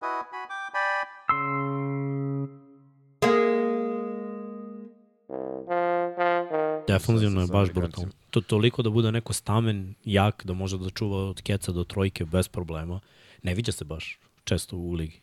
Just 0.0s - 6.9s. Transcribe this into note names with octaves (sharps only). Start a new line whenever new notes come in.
E4 F#4 B4 D#5 G#5
F#4 G#5 B5
G5 D6
D5 G5 G#5 B5
C#3 C6 E6
G#3 A#3
C2
F3
F3
D#3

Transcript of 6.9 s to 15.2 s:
Definitivno je baš brutalno. To toliko da bude neko stamen jak da može da čuva od keca do trojke bez problema. Ne viđa se baš često u ligi.